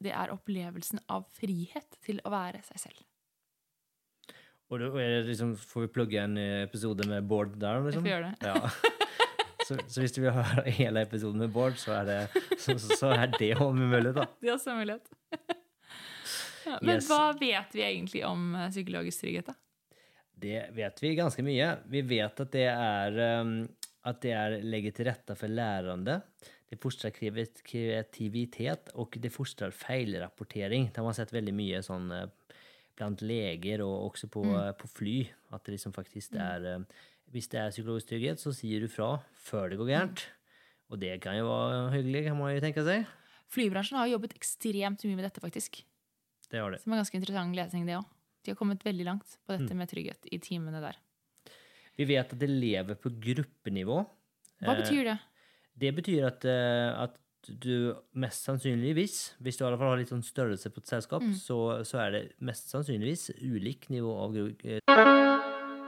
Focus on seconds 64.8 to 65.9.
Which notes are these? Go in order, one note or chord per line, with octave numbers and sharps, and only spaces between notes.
C#4
A3
C#4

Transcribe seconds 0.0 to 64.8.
det er opplevelsen av frihet til å være seg selv. Og det liksom, får vi plugge en eh, episode med Bård der? Liksom? Vi får gjøre det. Ja. Så, så hvis du vil høre hele episoden med Bård, så er det, så, så, er det om mulighet, da. Det er også en mulighet. ja, men Yes. hva vet vi egentlig om eh, psykologisk trygghet, da? Det vet vi ganske mye. Vi vet at det er um, at det er legger til rette for lærende. Det fostrer kreativitet, og det fostrer feilrapportering. Det har man sett veldig mye sånn eh, blant leger og også på, mm. på fly. At det liksom faktisk er eh, Hvis det er psykologisk trygghet, så sier du fra før det går gærent. Og det kan jo være hyggelig, kan man jo tenke seg. Flybransjen har jobbet ekstremt mye med dette, faktisk. Det har det. Som er ganske interessant lesning, det òg. De har kommet veldig langt på Mm. dette med trygghet i timene der. Vi vet at det lever på gruppenivå. Hva Eh, betyr det? Det betyr at, eh, at du mest sannsynligvis, hvis du i alle fall har litt sånn størrelse på et selskap, så, så er det mest sannsynligvis ulik nivå av eh,